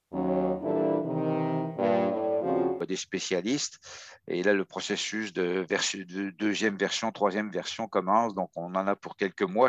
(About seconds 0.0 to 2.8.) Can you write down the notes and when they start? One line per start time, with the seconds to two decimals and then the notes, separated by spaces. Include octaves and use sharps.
0.12 D#2 F#3 C#4
0.62 A#2 E3 G3 D4 E4 A4
1.04 C3 D#3 E3
1.77 G2 A#2
2.11 A2 D5
2.42 D#2 C#3 F3 C4 F4 F#4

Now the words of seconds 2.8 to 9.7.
à des spécialistes. Et là, le processus de, de deuxième version, troisième version commence. Donc, on en a pour quelques mois,